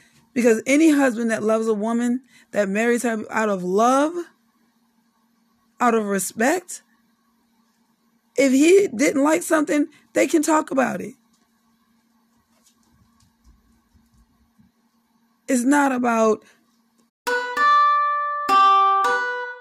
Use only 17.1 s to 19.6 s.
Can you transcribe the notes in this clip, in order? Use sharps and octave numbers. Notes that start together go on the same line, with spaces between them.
B4
D5
G4
B4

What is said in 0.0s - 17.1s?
Because any husband that loves a woman that marries her out of love, out of respect, if he didn't like something, they can talk about it. It's not about,